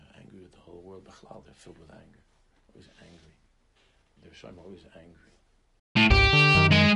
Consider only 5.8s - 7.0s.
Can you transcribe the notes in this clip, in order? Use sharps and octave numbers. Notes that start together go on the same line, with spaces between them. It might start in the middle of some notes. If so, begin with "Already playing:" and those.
A2
G#1 C#2 G#2 G4
D3
F#2 D#3
G#3 G#5